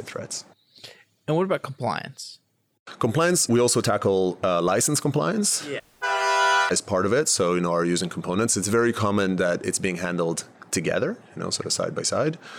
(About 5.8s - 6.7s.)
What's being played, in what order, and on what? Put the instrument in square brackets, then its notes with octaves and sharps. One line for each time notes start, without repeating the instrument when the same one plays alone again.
[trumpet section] G4 B4 D5 E5 F5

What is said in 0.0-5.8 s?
threats. And what about compliance? Compliance, we also tackle uh, license compliance Yeah.